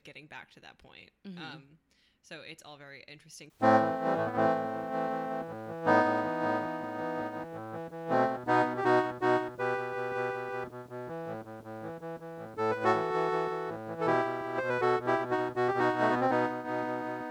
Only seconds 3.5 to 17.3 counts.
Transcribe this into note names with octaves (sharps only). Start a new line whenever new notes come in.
A2 A3 C4
E3
E3
G3
A2 A3
B3
E3 A3 C4
A2
E3
E3
E3
E3
A2
E3
A2 B3 D#4
A2
E3
A2
E3
A2
E3
A2
E3
A2
E3
E3
B2 A3 C4
B2
B2 B3 D#4
B2
G4
B2 D#4 F#4
B2
B2 D#4 F#4
B2
B2 G4 B4
B2
B2
B2
B2
B2
B2
B2
E3
A2
A2
A2
E3
E3
E3
A2
A2 A4
B4
A2
F#4 A4
E3
E3
E3
E3
A2
E3
A4
B2 E4 G4
B2
B2
C5
B2
B4
B2 F#4 A4
B2
E4 G4
B2
D#4 F#4
B2
B2 F#4
G4
B2 D#4 F#4
B2
A3
B2 B3
C4
B2 B3 D#4
B2
B2
B2
B2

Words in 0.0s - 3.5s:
getting back to that point. Mm-hmm. Um, so it's all very interesting.